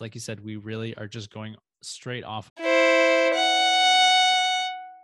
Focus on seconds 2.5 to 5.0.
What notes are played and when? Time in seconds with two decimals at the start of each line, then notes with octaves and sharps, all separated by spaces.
2.61 E4 C5
3.34 F#5